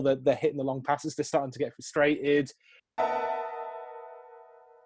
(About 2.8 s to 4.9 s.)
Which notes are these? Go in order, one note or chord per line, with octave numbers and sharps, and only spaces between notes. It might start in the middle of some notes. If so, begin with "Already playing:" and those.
A#4 B4 D#5 E5 F#5 A5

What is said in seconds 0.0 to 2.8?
They're, they're hitting the long passes. They're starting to get frustrated.